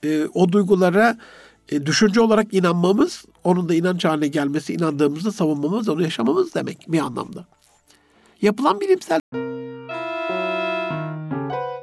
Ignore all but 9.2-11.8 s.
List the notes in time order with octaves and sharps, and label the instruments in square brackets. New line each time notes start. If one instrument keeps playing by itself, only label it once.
[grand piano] C3 A#4
[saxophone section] E4 F4 E5
[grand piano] F#3
D#3
C#3 G4 A4
B4 C5 F#5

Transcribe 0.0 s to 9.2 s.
e, o duygulara e, düşünce olarak inanmamız, onun da inanç haline gelmesi, inandığımızda savunmamız, onu yaşamamız demek bir anlamda. Yapılan bilimsel